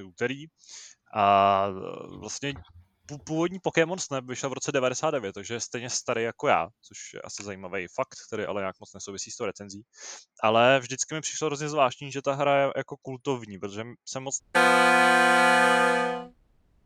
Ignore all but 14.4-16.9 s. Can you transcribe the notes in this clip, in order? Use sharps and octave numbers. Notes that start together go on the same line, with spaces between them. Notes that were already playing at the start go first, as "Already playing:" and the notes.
F3 B3